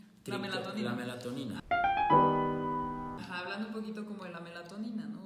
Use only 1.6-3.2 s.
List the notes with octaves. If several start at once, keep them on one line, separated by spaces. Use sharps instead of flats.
F5
G5
G#5
D#3 G3 B3 B5